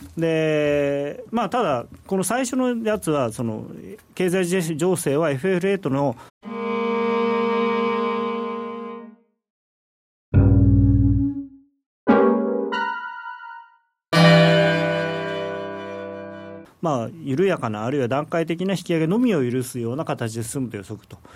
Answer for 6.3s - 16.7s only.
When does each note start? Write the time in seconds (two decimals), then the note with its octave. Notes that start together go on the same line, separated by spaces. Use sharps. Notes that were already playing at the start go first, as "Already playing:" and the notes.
6.47 G#3 A#3
10.34 A#1 G2 C#4
12.07 G#3 A#3 C#4 G4 G#4 B4
12.72 A#5 B5 F6 F#6
14.13 G2 E3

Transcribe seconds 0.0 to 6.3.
でまあ、ただ、この最初のやつはその経済 情勢は FF レートの、